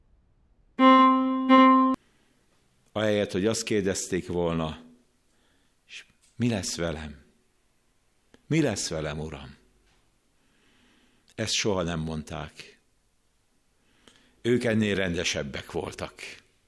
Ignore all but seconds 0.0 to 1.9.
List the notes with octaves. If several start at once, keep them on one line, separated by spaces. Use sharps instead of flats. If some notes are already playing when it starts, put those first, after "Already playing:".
C4
C4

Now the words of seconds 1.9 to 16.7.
Ahelyett, hogy azt kérdezték volna, mi lesz velem? Mi lesz velem, Uram? Ezt soha nem mondták. Ők ennél rendesebbek voltak,